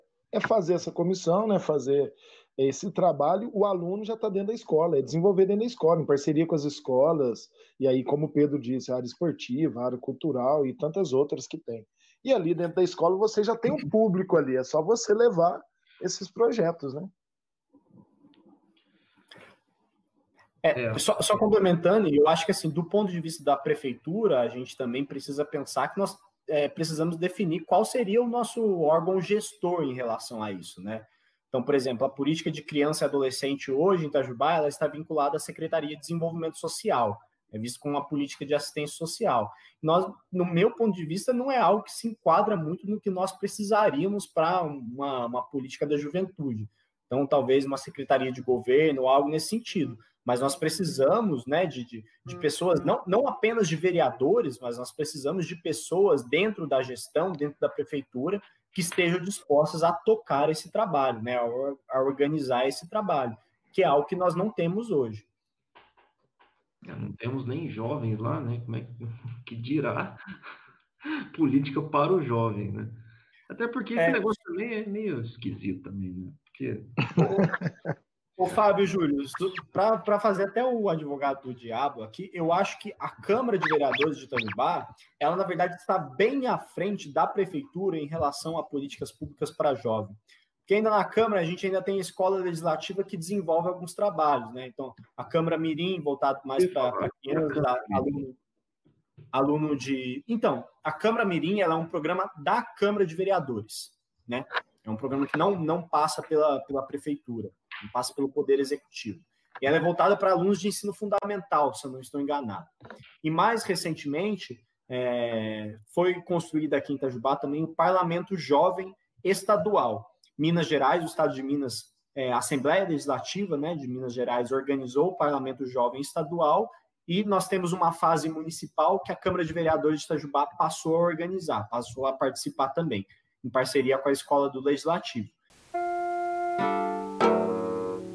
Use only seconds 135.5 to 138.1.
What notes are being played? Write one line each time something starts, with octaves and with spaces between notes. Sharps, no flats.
F4
G3 D4 A4
E2 A2 F#3 A3 E4 A#4
F#2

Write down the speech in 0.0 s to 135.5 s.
É fazer essa comissão, né? Fazer esse trabalho, o aluno já está dentro da escola, é desenvolver dentro da escola, em parceria com as escolas, e aí, como o Pedro disse, a área esportiva, a área cultural e tantas outras que tem. E ali dentro da escola você já tem um público ali, é só você levar esses projetos, né? É, é. Só, só, complementando, eu acho que assim, do ponto de vista da prefeitura, a gente também precisa pensar que nós é, precisamos definir qual seria o nosso órgão gestor em relação a isso, né? Então, por exemplo, a política de criança e adolescente hoje em Itajubá, ela está vinculada à Secretaria de Desenvolvimento Social, é visto como uma política de assistência social. Nós, no meu ponto de vista, não é algo que se enquadra muito no que nós precisaríamos para uma, uma política da juventude. Então, talvez uma secretaria de governo, algo nesse sentido mas nós precisamos né, de, de, de, hum. pessoas, não, não apenas de vereadores, mas nós precisamos de pessoas dentro da gestão, dentro da prefeitura, que estejam dispostas a tocar esse trabalho, né, a, organizar esse trabalho, que é algo que nós não temos hoje. É, não temos nem jovens lá, né? Como é que, que dirá política para o jovem, né? Até porque é. esse negócio também é meio esquisito também, né? Porque Ô, Fábio Júlio, para fazer até o advogado do diabo aqui, eu acho que a Câmara de Vereadores de Itanubá, ela, na verdade, está bem à frente da Prefeitura em relação a políticas públicas para jovem. Porque ainda na Câmara, a gente ainda tem a escola legislativa que desenvolve alguns trabalhos, né? Então, a Câmara Mirim, voltado mais para aluno, aluno de... Então, a Câmara Mirim, ela é um programa da Câmara de Vereadores, né? É um programa que não, não passa pela, pela Prefeitura não passa pelo Poder Executivo. E ela é voltada para alunos de ensino fundamental, se eu não estou enganado. E mais recentemente, é, foi construída aqui em Itajubá também o Parlamento Jovem Estadual. Minas Gerais, o estado de Minas, é, a Assembleia Legislativa né, de Minas Gerais organizou o Parlamento Jovem Estadual e nós temos uma fase municipal que a Câmara de Vereadores de Itajubá passou a organizar, passou a participar também, em parceria com a Escola do Legislativo.